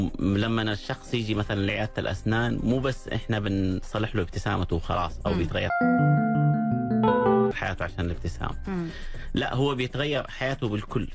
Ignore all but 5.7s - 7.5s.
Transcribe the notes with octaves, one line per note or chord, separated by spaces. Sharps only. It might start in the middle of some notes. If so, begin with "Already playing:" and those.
Already playing: F5
F3 B3
D3
A3
D3
A3
B2
A3
A4
B2 B4
A3 G4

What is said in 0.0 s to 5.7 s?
لما الشخص يجي مثلا لعيادة الأسنان مو بس إحنا بنصلح له ابتسامته وخلاص أو بيتغير